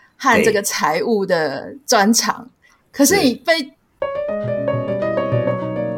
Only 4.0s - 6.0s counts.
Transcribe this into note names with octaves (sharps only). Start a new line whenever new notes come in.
C#5
D5
G#3 D#5
B2 D5
C#4
C#5
B2
G3 D5
E4 D#5
C4 C#5
B2 D5
F#3 C#5
D#4
A#3 D5